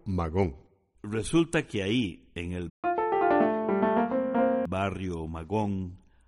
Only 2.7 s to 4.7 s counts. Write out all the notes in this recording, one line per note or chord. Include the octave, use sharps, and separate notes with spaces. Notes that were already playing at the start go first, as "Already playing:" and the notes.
F4
A4
G4
F4
D4
A3
G3
A3
A#3
C4
A#3
C4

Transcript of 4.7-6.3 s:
barrio Magón,